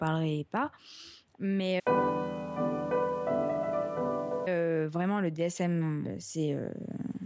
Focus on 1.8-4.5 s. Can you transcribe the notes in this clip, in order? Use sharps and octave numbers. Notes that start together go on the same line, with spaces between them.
E2 D3 G3 B3 B4
E2 D3 G3 B3 D5
B4
E2 D3 G3 B3 E5
E5
E5
D5
E2 D3 G3 B3 B4
B4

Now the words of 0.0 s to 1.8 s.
parlerai pas. Mais